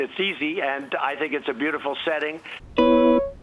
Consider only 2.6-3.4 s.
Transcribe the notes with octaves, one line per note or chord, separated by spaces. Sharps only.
B3 E4 B4 C#5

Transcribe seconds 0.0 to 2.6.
It's easy, and I think it's a beautiful setting.